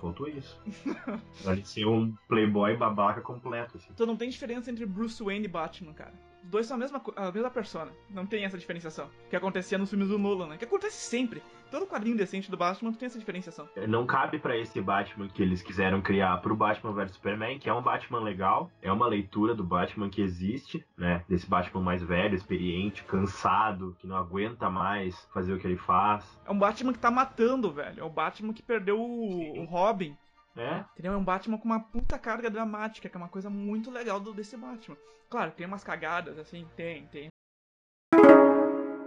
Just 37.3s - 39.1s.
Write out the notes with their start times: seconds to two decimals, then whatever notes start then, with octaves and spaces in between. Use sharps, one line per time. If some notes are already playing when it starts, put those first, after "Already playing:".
38.13 E4
38.18 G#4
38.23 C#4
38.29 D#4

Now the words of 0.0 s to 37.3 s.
faltou isso. ser um playboy babaca completo, assim. Então não tem diferença entre Bruce Wayne e Batman, cara. Os dois são a mesma, a mesma persona. Não tem essa diferenciação. Que acontecia nos filmes do Nolan, né? Que acontece sempre. Todo quadrinho decente do Batman tem essa diferenciação. Não cabe pra esse Batman que eles quiseram criar pro Batman vs Superman, que é um Batman legal, é uma leitura do Batman que existe, né? Desse Batman mais velho, experiente, cansado, que não aguenta mais fazer o que ele faz. É um Batman que tá matando, velho. É o Batman que perdeu o, o Robin. É, Entendeu? É um Batman com uma puta carga dramática, que é uma coisa muito legal do, desse Batman. Claro, tem umas cagadas, assim, tem, tem.